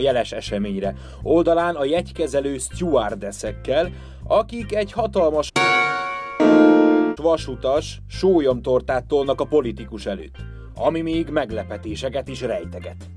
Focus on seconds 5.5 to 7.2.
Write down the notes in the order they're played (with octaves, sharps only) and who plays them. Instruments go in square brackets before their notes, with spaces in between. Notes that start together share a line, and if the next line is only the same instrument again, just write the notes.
[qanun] A#4 C#5 F#5
[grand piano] F3 A3 A#3 [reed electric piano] D#4